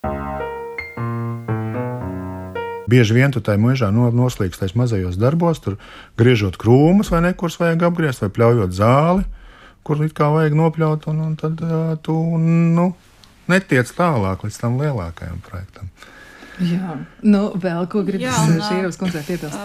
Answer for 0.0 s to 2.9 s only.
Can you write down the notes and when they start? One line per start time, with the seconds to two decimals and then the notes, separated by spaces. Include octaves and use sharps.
0.04 C#2
0.40 A#4
0.78 C7
0.97 A#2
1.48 A2
1.74 B2
2.01 F#2
2.55 A#4